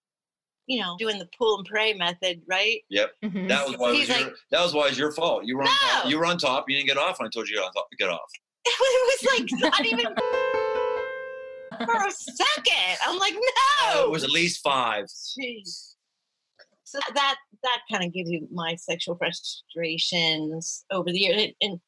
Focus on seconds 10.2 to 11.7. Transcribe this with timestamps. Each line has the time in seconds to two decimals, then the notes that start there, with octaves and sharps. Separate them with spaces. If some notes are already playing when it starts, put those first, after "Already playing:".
Already playing: A4 B4 C5
10.33 C5
10.54 A4
10.75 B4
10.96 C5